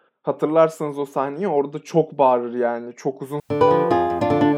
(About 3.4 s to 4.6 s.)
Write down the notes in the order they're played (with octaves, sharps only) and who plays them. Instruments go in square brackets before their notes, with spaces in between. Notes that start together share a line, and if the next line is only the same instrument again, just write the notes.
[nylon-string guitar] D3
G4 B4
F3
F2 F4 G#4
F2
D4 F4
D3
D4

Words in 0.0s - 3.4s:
hatırlarsanız o sahneyi orada çok bağırır yani çok uzun